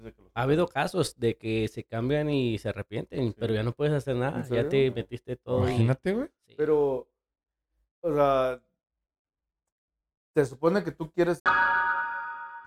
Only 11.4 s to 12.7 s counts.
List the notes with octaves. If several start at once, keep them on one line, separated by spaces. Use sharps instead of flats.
A#5 D6 D#6 F6 F#6 G#6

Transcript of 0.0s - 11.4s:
de que ha habido casos de que se cambian y se arrepienten, pero ya no puedes hacer nada, ya te metiste todo. Imagínate, güey. Pero, o sea, te supone que tú quieres